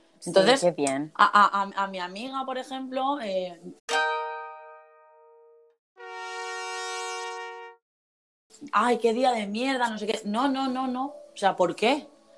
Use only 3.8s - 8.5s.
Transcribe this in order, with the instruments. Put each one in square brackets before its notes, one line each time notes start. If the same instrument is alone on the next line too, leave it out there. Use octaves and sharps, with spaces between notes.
[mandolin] A#4 D#5 G5
[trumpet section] F#4 A#4